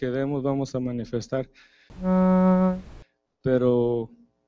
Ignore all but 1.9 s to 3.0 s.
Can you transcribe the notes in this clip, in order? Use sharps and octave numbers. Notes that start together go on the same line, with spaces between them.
F#3